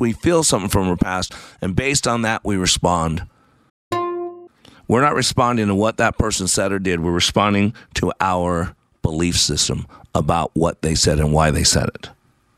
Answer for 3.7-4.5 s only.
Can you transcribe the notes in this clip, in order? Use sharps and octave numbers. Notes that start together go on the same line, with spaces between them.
F4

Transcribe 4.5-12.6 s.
We're not responding to what that person said or did. We're responding to our belief system about what they said and why they said it.